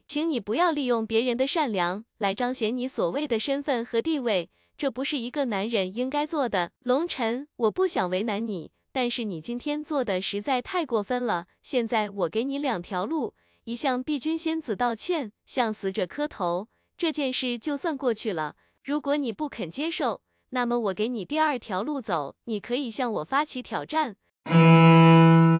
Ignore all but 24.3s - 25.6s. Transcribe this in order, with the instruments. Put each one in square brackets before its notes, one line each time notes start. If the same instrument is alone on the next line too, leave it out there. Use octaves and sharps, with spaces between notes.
[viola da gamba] E3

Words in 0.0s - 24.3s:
请你不要利用别人的善良来彰显你所谓的身份和地位，这不是一个男人应该做的。龙晨，我不想为难你，但是你今天做的实在太过分了。现在我给你两条路，一向碧君仙子道歉，向死者磕头，这件事就算过去了。如果你不肯接受，那么我给你第二条路走，你可以向我发起挑战。